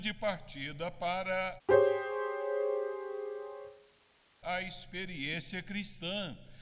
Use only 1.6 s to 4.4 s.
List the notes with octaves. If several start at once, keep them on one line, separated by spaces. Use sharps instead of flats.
G4 G#4 C5 C#5